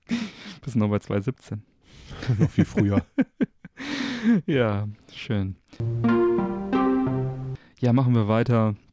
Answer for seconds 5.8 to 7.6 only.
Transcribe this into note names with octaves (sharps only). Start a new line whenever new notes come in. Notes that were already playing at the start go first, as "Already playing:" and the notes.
Already playing: A#2
A#3 F4
G3
C4 G4
C3